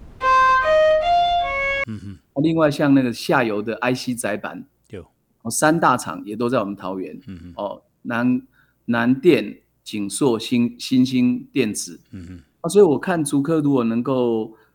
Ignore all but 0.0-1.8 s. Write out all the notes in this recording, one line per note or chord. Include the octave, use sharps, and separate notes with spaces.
C5
D#5
F5
C#5